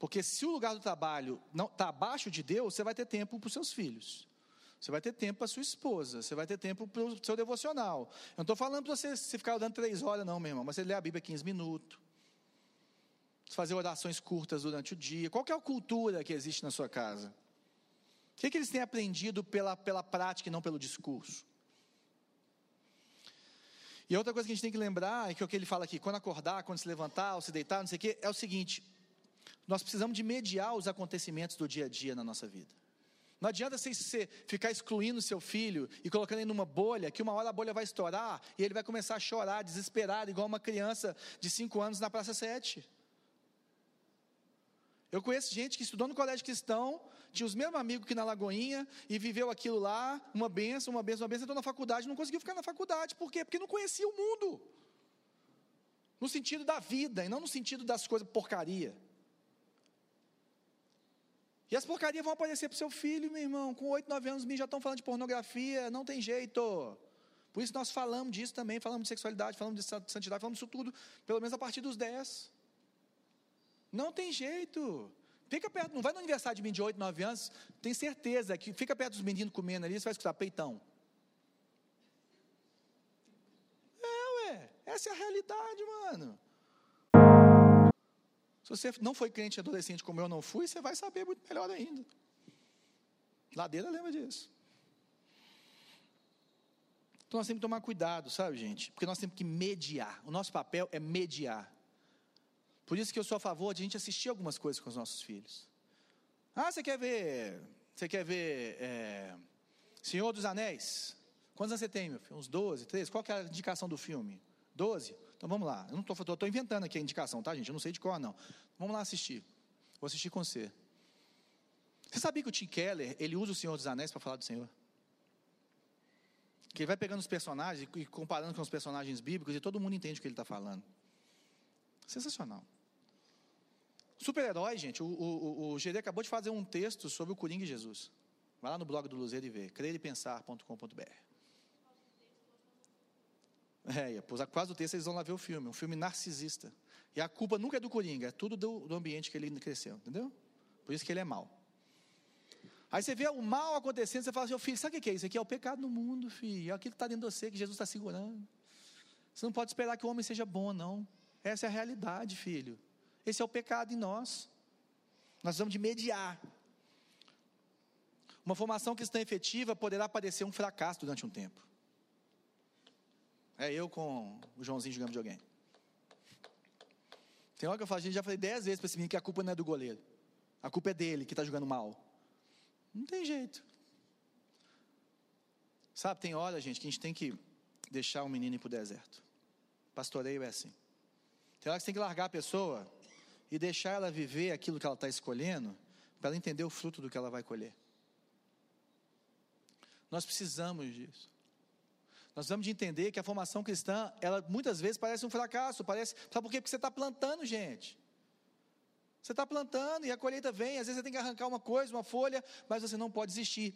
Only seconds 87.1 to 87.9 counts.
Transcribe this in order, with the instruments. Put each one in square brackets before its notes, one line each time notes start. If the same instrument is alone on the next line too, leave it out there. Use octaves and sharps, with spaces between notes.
[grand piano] G#2 D#3 G#3 A#3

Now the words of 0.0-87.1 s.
Porque se o lugar do trabalho está abaixo de Deus, você vai ter tempo para os seus filhos. Você vai ter tempo para sua esposa, você vai ter tempo para o seu devocional. Eu não estou falando para você se ficar dando três horas, não, meu irmão, mas você lê a Bíblia 15 minutos. Fazer orações curtas durante o dia. Qual é a cultura que existe na sua casa? O que, é que eles têm aprendido pela, pela prática e não pelo discurso? E outra coisa que a gente tem que lembrar é que o que ele fala aqui, quando acordar, quando se levantar, ou se deitar, não sei o quê, é o seguinte: nós precisamos de mediar os acontecimentos do dia a dia na nossa vida. Não adianta você ficar excluindo seu filho e colocando ele numa bolha, que uma hora a bolha vai estourar e ele vai começar a chorar, desesperado, igual uma criança de 5 anos na Praça 7. Eu conheço gente que estudou no colégio cristão, tinha os mesmos amigos que na Lagoinha, e viveu aquilo lá, uma benção, uma benção, uma benção, entrou na faculdade, não conseguiu ficar na faculdade. Por quê? Porque não conhecia o mundo. No sentido da vida, e não no sentido das coisas porcaria. E as porcarias vão aparecer para o seu filho, meu irmão. Com oito, nove anos, já estão falando de pornografia, não tem jeito. Por isso nós falamos disso também, falamos de sexualidade, falamos de santidade, falamos disso tudo, pelo menos a partir dos dez. Não tem jeito. Fica perto, não vai no aniversário de mim de 8, 9 anos, tem certeza que fica perto dos meninos comendo ali, você vai escutar peitão. É, ué, essa é a realidade, mano.